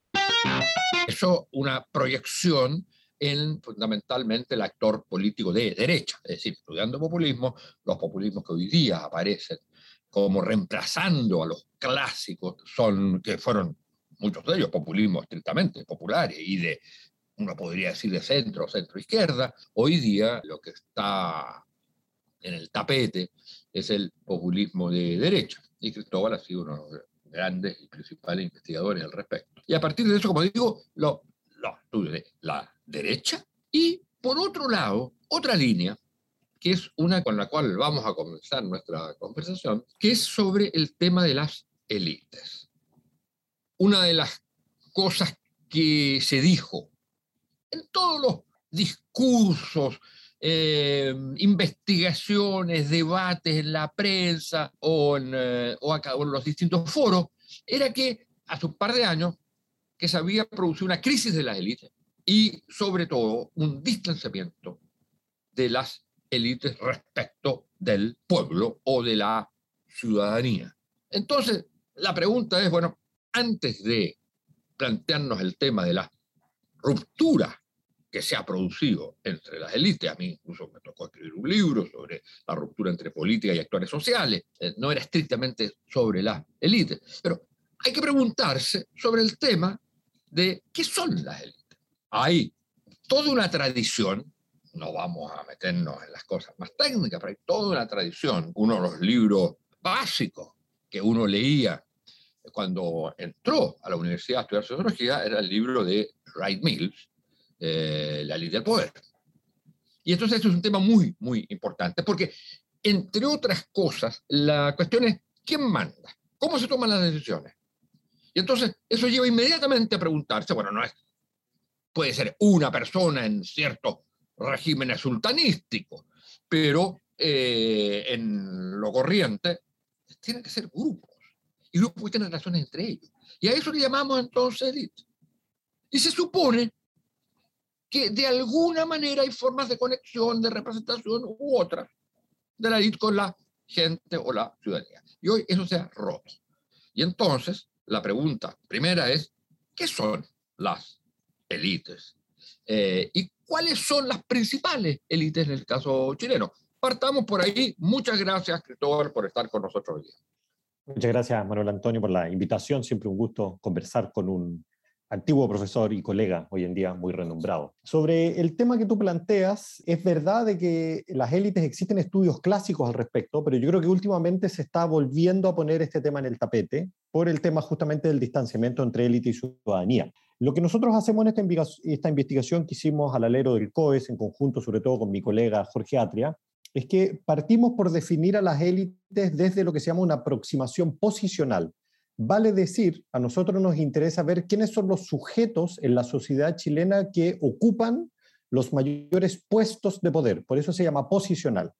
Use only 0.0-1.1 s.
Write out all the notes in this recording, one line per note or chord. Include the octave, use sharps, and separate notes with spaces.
G4
A#4
C2
E5
F#5
F4